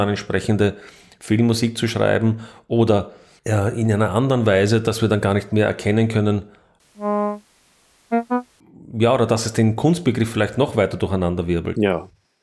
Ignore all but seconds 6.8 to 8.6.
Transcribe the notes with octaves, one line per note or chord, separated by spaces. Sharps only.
G#3
A#3
B3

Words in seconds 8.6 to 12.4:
ja, oder dass es den Kunstbegriff vielleicht noch weiter durcheinander wirbelt. Ja.